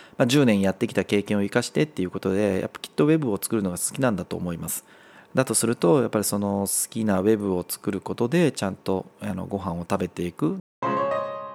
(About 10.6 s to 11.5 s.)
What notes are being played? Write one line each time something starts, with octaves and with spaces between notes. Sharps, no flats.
C#3 F3 G#3 C5
C#5
D#5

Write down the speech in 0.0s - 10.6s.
まあ、10年やってきた経験を生かしてっていうことでやっぱきっとウェブを作るのが好きなんだと思います。だとするとやっぱりその好きなウェブを作ることでちゃんとあのご飯を食べていく。